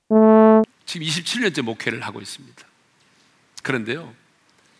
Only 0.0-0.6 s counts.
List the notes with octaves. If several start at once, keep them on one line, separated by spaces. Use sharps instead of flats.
A3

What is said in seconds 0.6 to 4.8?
지금 27년째 목회를 하고 있습니다. 그런데요,